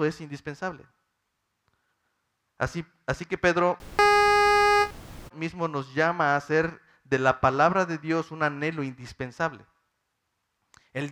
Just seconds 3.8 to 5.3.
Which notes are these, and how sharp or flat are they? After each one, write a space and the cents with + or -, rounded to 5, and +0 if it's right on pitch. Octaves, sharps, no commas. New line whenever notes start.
G#4 -15